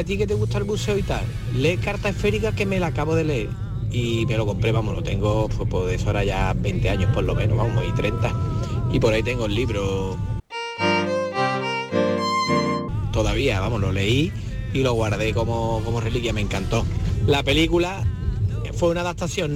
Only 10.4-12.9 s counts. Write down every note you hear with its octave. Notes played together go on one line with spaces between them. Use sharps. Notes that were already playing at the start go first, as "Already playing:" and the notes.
A#4
G2 F3 D4 A#4
C5
C3 G3 C4 G4
A#4
G2 F3 A#3 D4 C5
C6
F2 D3 G3 A#3 D4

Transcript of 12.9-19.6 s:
todavía, vamos, lo leí y lo guardé como, como reliquia, me encantó. La película fue una adaptación